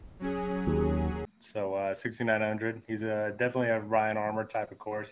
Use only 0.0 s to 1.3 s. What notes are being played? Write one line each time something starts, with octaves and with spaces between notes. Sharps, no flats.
F#3 C#4 G#4
D#2